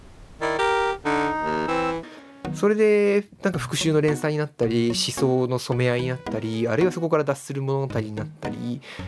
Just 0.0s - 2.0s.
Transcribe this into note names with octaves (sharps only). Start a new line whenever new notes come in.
D#3 E4 D5
G4 A#4
D3 D#4
D#2
E3 C4 E6